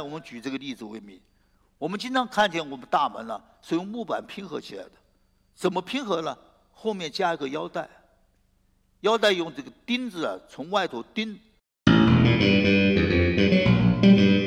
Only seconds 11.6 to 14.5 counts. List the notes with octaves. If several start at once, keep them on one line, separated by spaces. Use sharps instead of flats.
A1
E1
A#2
G2
G2
E2
F2
G2
F#3
A#1
G3
G2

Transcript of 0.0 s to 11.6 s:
我们举这个例子为例，我们经常看见我们大门呢是用木板拼合起来的，怎么拼合呢？后面加一个腰带，腰带用这个钉子啊从外头钉。